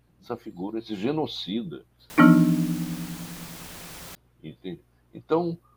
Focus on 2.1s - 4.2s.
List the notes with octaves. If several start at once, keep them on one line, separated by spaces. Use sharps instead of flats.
E3 F3 B3 D4 D#4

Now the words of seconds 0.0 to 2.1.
essa figura, esse genocida.